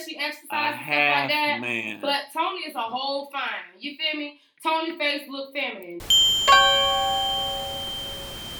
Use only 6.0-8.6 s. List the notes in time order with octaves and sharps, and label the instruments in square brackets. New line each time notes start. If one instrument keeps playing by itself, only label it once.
[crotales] G7
[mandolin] C#5 G5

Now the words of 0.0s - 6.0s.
She A exercises stuff like that. man. But Toni is a whole fine. You feel me? Toni face look feminine.